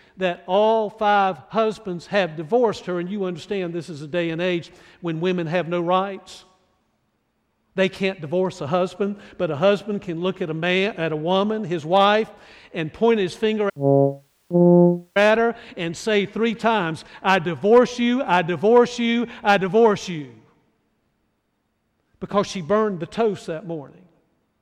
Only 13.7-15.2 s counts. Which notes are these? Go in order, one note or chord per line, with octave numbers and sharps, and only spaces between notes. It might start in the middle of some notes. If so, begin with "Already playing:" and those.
C#3
F3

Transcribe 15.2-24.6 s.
at her and say three times, I divorce you, I divorce you, I divorce you. Because she burned the toast that morning.